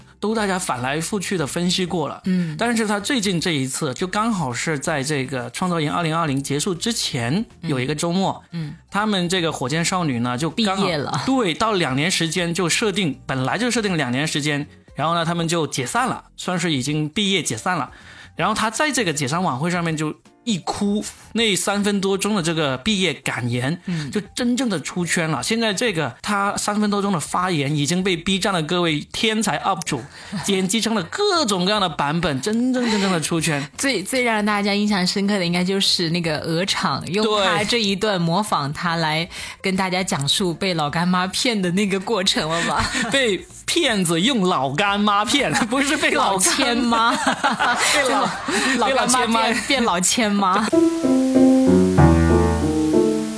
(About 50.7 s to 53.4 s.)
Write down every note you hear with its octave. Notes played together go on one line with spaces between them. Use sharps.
E4
C4
C4
F#2
E2
A3
D#3
A3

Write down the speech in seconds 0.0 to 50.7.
都大家反来覆去的分析过了。嗯，但是他最近这一次，就刚好是在这个创造营二零二零结束之前有一个周末。嗯，他们这个火箭少女呢就刚毕业了对，到两年时间就设定，本来就设定两年时间，然后呢他们就解散了，算是已经毕业解散了。然后他在这个解散晚会上面就一哭，那三分多钟的这个毕业感言，嗯就真正的出圈了。现在这个他三分多钟的发言已经被 B 站的各位天才 UP 主 剪辑成了各种各样的版本，真真正正的出圈。最最让大家印象深刻的，应该就是那个鹅厂用对他这一段模仿他来跟大家讲述被老干妈骗的那个过程了吧？被骗子用老干妈骗， 不是被老老千妈，被老老干千妈妈 变变老千妈。